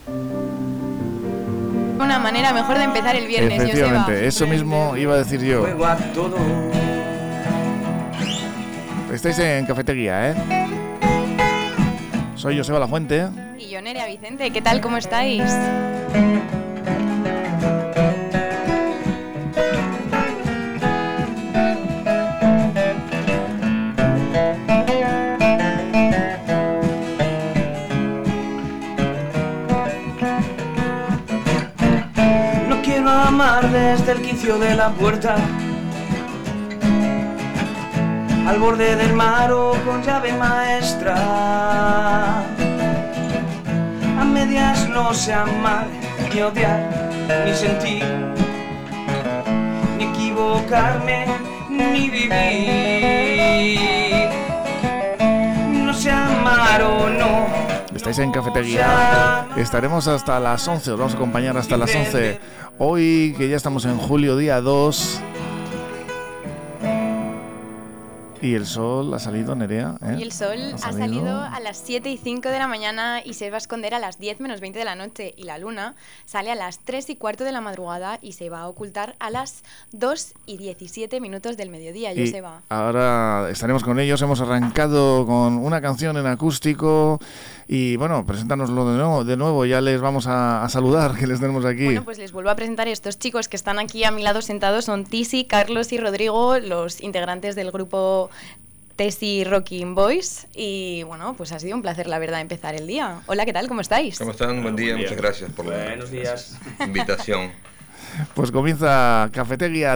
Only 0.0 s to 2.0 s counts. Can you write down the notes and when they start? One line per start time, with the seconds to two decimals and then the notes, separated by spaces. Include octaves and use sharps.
0.07 C3 D5
0.30 G3 D4 D5
0.53 C3
0.77 G3 D4
1.00 A#2
1.23 G3 A#3
1.47 A#2
1.70 G3 A#3